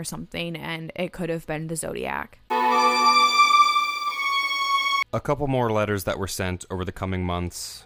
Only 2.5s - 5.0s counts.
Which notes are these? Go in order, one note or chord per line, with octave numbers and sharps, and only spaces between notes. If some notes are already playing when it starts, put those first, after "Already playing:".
Already playing: B3 F#4 A4
D6
C#6